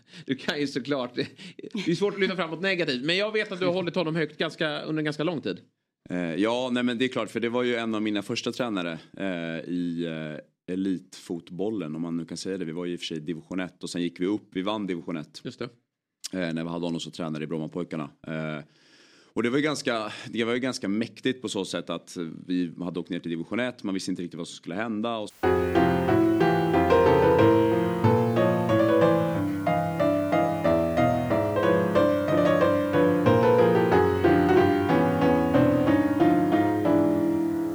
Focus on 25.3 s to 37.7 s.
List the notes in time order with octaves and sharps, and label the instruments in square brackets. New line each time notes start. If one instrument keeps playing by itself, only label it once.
[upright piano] F2 F#4 G#4
C3 F3 F4 G4
A2 E4 F#4
E3 F4 G4
F2 F4 G4
A#4 C5
C#3 F3 G4 A4
A4 B4
A2 A#4 C5
F3
A#2 A4 B4
F3 C#5 D#5
A2 C#5
D5
B4 C#5
E3 C5 D5
G2
E3 D#5 F5
G2 D5 E5
E3 D#5 F5
E2 D5 E5
B2 D#5 F5
G#2 D5 E5
C5
F3 B4 C#5
G2 C5 D5
D3 F3 D#5
D5
C#5 D#5
G2 C5 D5
D3 F3 B4 C#5
A#2 A#4 C5
A4 B4
F3 G#4 A#4
G4 A4
F#2 F#4 G#4
D3 F3 F4 G4
F#4
G2 F4 G4
E3 B3 C#4
E2 B3 C#4
B2 C4 D4
G2 C#4 D#4
D3 F3 D#4 F4
G#2 D#4 F4
E3 D4 E4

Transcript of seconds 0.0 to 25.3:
Du kan ju såklart. Det är svårt att lyfta fram något negativt. Men jag vet att du har hållit honom högt ganska, under en ganska lång tid. Eh, ja, nej men det är klart för det var ju en av mina första tränare eh, i elitfotbollen om man nu kan säga det. Vi var ju i och för sig i division 1 och sen gick vi upp, vi vann division 1 Just det. eh, när vi hade honom som tränare i Brommapojkarna. Eh, och det var, ju ganska, det var ju ganska mäktigt på så sätt att vi hade åkt ner till division 1, man visste inte riktigt vad som skulle hända och